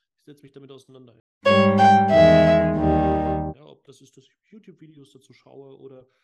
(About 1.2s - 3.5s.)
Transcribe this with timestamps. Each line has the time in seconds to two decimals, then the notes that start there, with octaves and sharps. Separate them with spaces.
1.45 G#2 G3 C#5
1.77 G5
2.10 E2 D#3 G#3 E5
2.75 D#2 D#3 G3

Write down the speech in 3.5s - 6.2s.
Ja, ob das ist, dass ich YouTube-Videos dazu schaue oder